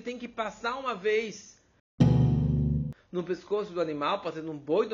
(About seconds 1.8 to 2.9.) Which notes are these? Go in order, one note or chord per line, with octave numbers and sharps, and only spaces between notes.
D2 B2 E3 B3